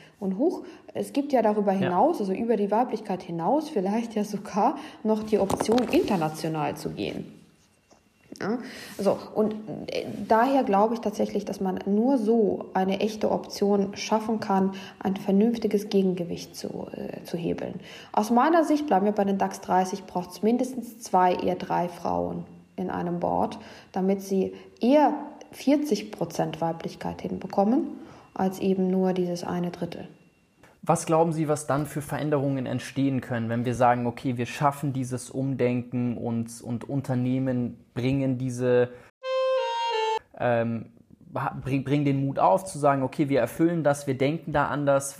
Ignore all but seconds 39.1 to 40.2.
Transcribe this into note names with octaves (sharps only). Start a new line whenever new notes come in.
C5
A#4
A4